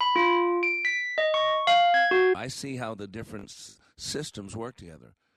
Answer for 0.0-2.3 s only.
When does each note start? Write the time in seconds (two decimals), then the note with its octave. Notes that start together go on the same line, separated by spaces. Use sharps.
0.01 B5
0.16 F4
0.63 D7
0.85 B6
1.18 D#5
1.34 C#6
1.67 F5
1.94 G#6
2.11 F#4